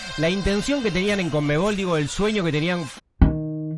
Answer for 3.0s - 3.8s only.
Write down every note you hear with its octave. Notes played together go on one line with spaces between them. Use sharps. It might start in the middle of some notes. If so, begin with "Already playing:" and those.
D#3